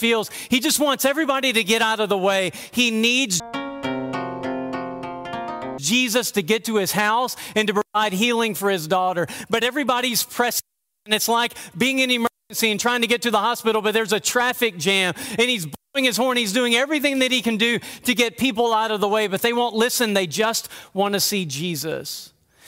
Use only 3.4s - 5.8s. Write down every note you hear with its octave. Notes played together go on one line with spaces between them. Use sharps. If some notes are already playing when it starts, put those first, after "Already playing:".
Already playing: A#3
C#4 A#4
C3 A#4
F3 F#4
C3 F4
F3 F#4
F3
F4
A#3
D#4
C3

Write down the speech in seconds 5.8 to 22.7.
Jesus to get to his house and to provide healing for his daughter. But everybody's pressing, and it's like being in emergency and trying to get to the hospital, but there's a traffic jam, and he's blowing his horn. He's doing everything that he can do to get people out of the way, but they won't listen. They just want to see Jesus.